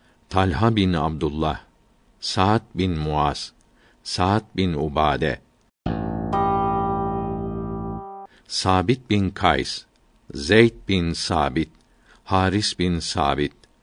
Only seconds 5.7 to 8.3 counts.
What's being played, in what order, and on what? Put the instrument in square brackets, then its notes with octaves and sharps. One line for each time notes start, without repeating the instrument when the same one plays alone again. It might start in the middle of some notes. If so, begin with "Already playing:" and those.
[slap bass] A1 G2
[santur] G3 D#5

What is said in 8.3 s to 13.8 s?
Sabit bin Kays Zeyd bin Sabit Haris bin Sabit